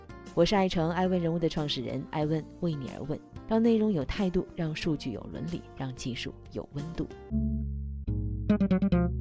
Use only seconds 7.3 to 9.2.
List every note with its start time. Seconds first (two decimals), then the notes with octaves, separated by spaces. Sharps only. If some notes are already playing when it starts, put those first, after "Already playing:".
Already playing: C#2 C#3 A3
8.07 A#1 G#2
8.49 G#3
8.60 G3
8.71 F#3
8.82 G3
8.92 C#2 B2 F3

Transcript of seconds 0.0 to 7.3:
我是爱成爱问人物的创始人爱问，为你而问，让内容有态度，让数据有伦理，让技术有温度。